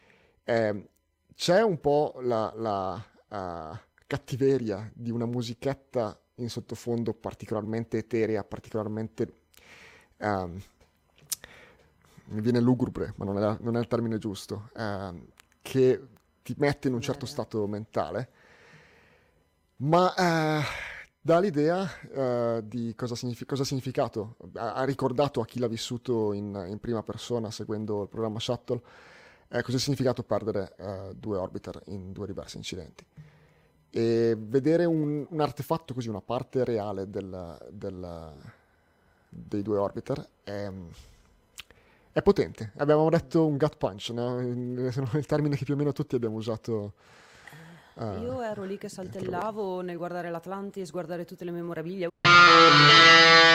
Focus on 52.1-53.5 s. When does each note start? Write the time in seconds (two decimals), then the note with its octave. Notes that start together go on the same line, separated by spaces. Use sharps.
52.25 F3
52.47 E3
52.68 D3
52.88 E3